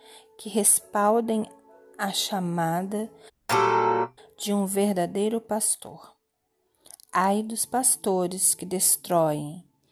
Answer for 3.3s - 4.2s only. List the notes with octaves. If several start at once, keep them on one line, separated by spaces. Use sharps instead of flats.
A#2 F#3 G3 A4